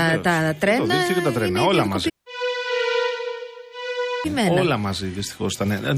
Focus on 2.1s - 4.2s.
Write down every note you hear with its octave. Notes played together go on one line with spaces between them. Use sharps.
B4
A#4
B4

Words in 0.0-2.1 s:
βεβαίως. τα τρένα. Το δίκτυο και τα τρένα. είναι Όλα μαζί.